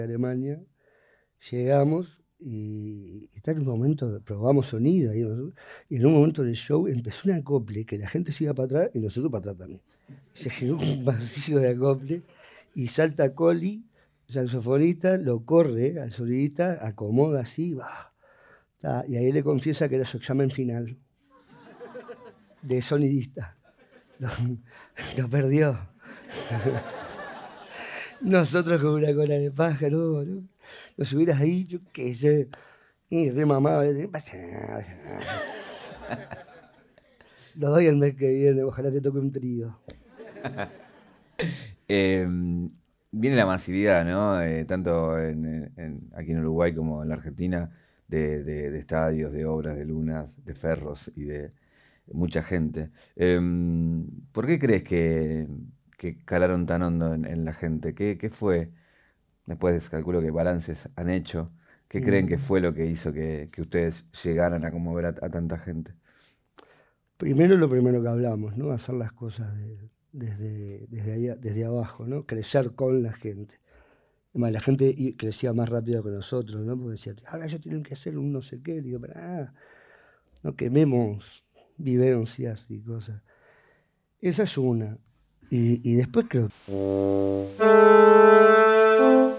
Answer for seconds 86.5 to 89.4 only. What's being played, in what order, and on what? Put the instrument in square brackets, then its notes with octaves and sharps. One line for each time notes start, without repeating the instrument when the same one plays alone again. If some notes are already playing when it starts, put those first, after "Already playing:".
[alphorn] G2
[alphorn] G#3 [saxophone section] A3
[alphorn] C4